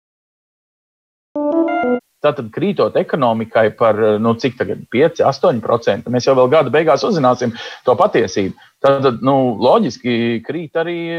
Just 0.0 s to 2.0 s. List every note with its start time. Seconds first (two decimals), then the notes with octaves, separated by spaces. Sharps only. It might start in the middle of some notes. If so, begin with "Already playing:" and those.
1.36 D4
1.52 E4
1.68 F5
1.83 B3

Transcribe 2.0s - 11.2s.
Tātad krītot ekonomikai par nu, cik tagad 5, 8%. Mēs jau vēl gada beigās uzzināsim to patiesību. Tad nu, loģiski krīt arī